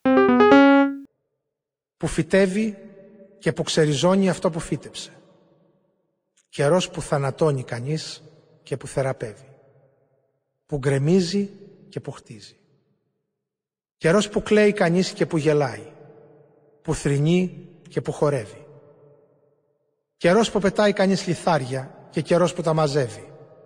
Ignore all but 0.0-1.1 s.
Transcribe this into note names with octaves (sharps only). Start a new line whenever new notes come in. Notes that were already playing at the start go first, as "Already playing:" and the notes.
C4
G4
B3
G#4
C#4